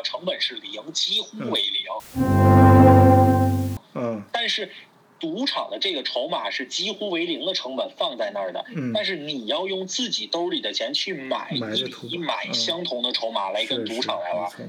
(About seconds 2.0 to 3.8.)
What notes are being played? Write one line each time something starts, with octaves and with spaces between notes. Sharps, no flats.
G1 C4